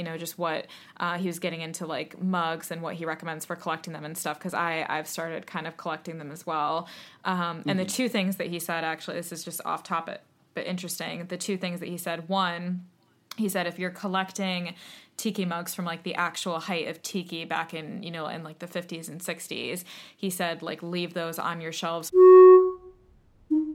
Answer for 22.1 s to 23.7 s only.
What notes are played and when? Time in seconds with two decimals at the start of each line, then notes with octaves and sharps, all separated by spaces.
22.14 F#4
23.51 D#4